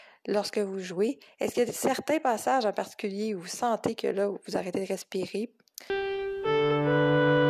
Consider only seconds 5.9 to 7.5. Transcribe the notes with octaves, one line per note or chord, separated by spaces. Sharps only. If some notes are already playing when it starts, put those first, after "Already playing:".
Already playing: G4
D3 A4
B4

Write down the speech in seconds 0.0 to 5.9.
lorsque vous jouez? Est-ce qu'il y a certains passages en particulier où vous sentez que là, vous arrêtez de respirer?